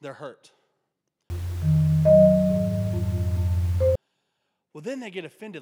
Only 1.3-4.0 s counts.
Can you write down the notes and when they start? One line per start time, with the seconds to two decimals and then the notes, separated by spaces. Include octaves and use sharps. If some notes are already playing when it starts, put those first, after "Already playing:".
Already playing: F2
1.62 D#3
2.05 F#3 D#5
2.49 G#2
2.93 F2
3.37 F2
3.80 C5